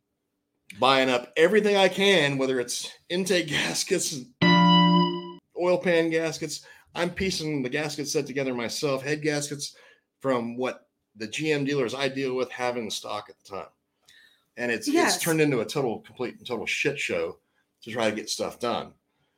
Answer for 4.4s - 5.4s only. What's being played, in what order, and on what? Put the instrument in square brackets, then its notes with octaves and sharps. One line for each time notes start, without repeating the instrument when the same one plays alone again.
[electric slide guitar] F3 D4 [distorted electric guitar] B5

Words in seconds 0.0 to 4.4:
buying up everything i can whether it's intake gaskets